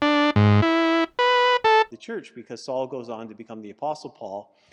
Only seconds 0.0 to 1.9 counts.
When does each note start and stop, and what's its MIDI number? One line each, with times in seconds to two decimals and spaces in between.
0.02 0.30 62
0.36 0.61 44
0.62 1.04 64
1.19 1.57 71
1.64 1.82 69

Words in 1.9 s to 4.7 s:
the church, because Saul goes on to become the Apostle Paul.